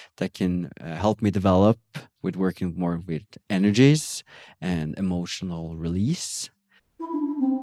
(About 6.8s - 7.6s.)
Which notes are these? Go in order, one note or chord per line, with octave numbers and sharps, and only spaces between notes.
E4
D4
D4
C4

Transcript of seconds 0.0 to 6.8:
that can uh, help me develop with working more with energies and emotional release,